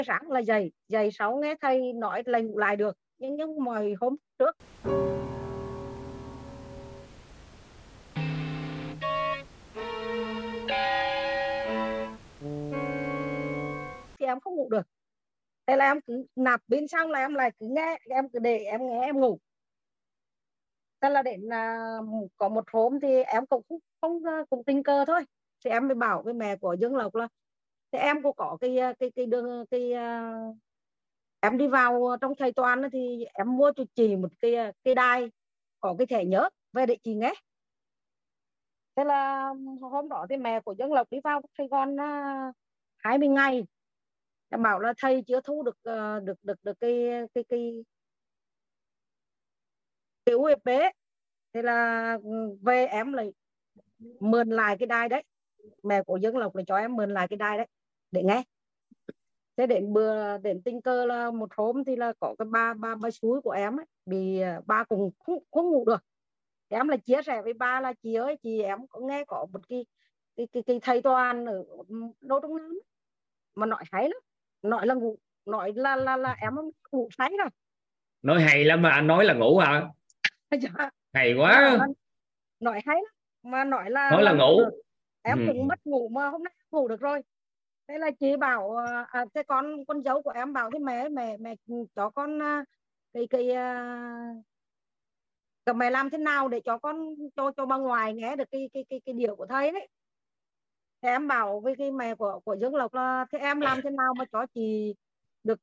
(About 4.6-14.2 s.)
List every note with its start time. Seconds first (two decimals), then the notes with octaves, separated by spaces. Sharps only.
4.84 D#1 C3 G3 C#4 C#5
8.17 D3 D#3 C4 E7
9.02 C#4 D#5 C#6
9.75 A3 A#4
10.70 C#5 G5 G#5
11.65 A3 E4
12.42 D3
12.72 B3 C#4 C5 C#6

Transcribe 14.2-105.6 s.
thì em không ngủ được. Thế là em cứ nạp pin xong là em lại cứ nghe em cứ để em nghe em ngủ. Thế là đến uh, có một hôm thì em cũng không, không à, cũng tình cờ thôi. Thì em mới bảo với mẹ của Dương Lộc là thì em cũng có cái à, cái cái đường cái uh, em đi vào trong thầy toán thì em mua cho chị một cái cái đai có cái thẻ nhớ về để chị nghe thế là hôm đó thì mẹ của Dương Lộc đi vào Sài Gòn à, hai mươi ngày. Em bảo là thầy chưa thu được ờ, được được được cái cái cái cái USB thế là ừ, về em lại mượn lại cái đai đấy. Mẹ của Dương Lộc là cho em mượn lại cái đai đấy để nghe. Thế đến bữa đến tình cờ là một hôm thì là có cái ba ba ba suối của em ấy, bị ờ, ba cùng không, không ngủ được em là chia sẻ với ba là chị ơi chị em có nghe có một cái cái cái, cái thầy toàn ở đô trung nam mà nói hay lắm nói là ngủ nói là là là em ngủ say rồi. Nói hay lắm mà anh nói là ngủ hả? Dạ. hay quá. Nói hay lắm mà nói là nói là, là ngủ. em ừ. cũng mất ngủ mà hôm nay ngủ được rồi. Thế là chị bảo à, à thế con con dâu của em bảo thế mẹ mẹ mẹ cho con à, cái cái rồi mày làm thế nào để cho con cho cho bà ngoài nghe được cái cái cái cái điều của thầy đấy? Thì em bảo với cái mẹ của của Dương Lộc là thế em làm thế nào mà cho chị được